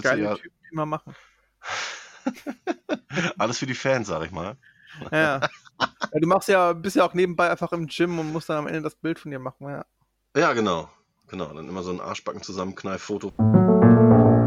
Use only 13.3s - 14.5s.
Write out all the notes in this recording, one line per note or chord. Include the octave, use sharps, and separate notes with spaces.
A2
F#3
A3
A#2
A3
A#1
A#2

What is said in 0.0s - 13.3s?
geile ja Typen immer machen. alles für die Fans, sag ich mal. Ja. ja. Du machst ja, bist ja auch nebenbei einfach im Gym und musst dann am Ende das Bild von dir machen. Ja. Ja, genau. Genau, dann immer so ein Arschbacken zusammenkneif-Foto